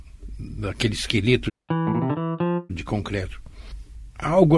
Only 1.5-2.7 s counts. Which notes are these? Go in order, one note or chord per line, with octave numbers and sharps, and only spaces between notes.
E3
A2
A#2
C3
D3
E3
F3